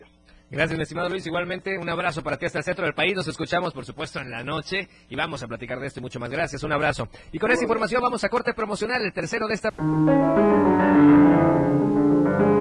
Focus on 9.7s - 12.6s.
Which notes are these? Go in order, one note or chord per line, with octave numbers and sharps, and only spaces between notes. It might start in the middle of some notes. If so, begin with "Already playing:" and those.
D#3
D#3
C#4
E4
G#3
G2
F#3
G2
D3
F2
E3
F2
C#3
D3
G#3
D3
F3
G2
G#3